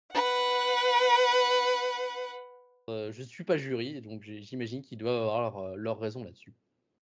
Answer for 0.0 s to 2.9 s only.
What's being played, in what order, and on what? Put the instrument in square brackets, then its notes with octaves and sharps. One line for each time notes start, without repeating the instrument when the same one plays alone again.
[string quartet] B4 F#5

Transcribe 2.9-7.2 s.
Euh, je suis pas jury, donc j'imagine qu'ils doivent avoir leur, leur raison là-dessus.